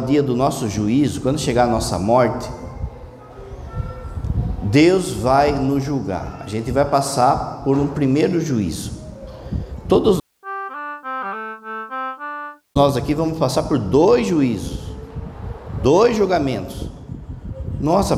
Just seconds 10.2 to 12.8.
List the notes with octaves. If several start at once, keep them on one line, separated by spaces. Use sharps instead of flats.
G4
C4
D4
C4
G3
A3
A3
C4
D4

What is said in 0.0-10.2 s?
dia do nosso juízo, quando chegar a nossa morte, Deus vai nos julgar. A gente vai passar por um primeiro juízo. Todos